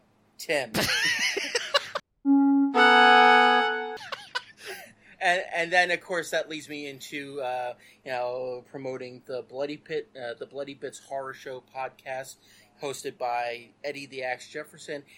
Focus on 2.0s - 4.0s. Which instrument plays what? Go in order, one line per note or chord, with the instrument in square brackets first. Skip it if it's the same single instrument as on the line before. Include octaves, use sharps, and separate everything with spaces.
[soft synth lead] C#4
[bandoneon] B3 [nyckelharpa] A4 F#5 [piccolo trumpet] G#5 [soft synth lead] A#5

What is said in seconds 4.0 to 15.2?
And, and then, of course, that leads me into uh, you know promoting the Bloody Pit, uh, the Bloody Bits Horror Show podcast, hosted by Eddie the Axe Jefferson